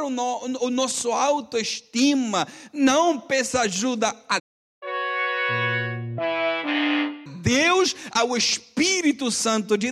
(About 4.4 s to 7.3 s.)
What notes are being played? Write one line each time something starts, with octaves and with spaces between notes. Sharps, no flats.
F#4 B4 C#5
A#2
E3 E4 E5
D#2 G#2 C3 D4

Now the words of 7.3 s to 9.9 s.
Deus, ao Espírito Santo de